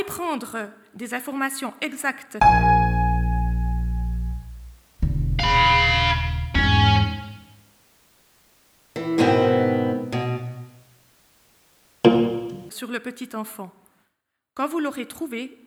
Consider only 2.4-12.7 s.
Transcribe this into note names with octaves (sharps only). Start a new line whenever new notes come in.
A#1 G#5
E1 D3
D#1 C#3 F5 B5
E2 G#2 C#4
E3
G#2 B2 D#3 B3 C4
B2
A#2